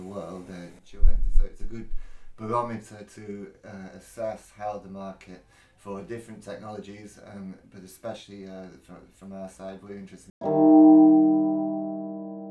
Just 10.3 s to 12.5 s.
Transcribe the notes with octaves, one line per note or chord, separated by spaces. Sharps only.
D#3 G3 E4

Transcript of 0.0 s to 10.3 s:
the world. Uh, Chillventa, so it's a good barometer to uh, assess how the market for different technologies, um, but especially uh, from, from our side, we're interested